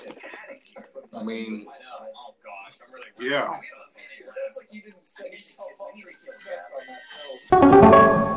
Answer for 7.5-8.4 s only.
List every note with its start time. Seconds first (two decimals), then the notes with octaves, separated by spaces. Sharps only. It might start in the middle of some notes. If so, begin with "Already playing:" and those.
7.52 F#4
7.62 C#4
7.73 G4
7.83 A3
7.93 C#5